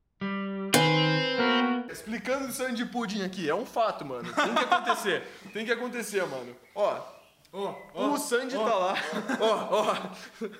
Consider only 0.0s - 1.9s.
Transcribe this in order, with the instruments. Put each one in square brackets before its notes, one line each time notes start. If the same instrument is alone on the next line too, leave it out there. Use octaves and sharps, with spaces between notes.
[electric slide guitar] G3
[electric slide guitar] D#3 [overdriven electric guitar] C4 [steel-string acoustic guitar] B4 G#5
[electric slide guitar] A#3 B3 [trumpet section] F#4 A#4